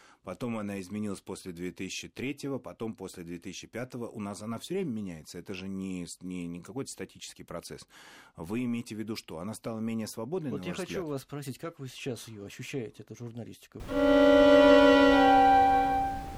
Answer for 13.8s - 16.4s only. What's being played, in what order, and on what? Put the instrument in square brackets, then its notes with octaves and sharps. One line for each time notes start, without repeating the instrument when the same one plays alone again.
[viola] C#4 B4 [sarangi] D4
[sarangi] G5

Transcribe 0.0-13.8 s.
потом она изменилась после 2003-го, потом после 2005-го. У нас она все время меняется, это же не, не, не какой-то статический процесс. Вы имеете в виду что? Она стала менее свободной, Вот я хочу взгляд? вас спросить, как вы сейчас ее ощущаете, эту журналистику?